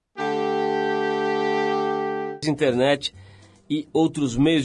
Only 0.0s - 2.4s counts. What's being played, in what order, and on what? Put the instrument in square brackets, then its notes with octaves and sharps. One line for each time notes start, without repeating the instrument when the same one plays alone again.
[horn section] D3 A3 G4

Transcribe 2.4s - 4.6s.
de internet e outros meios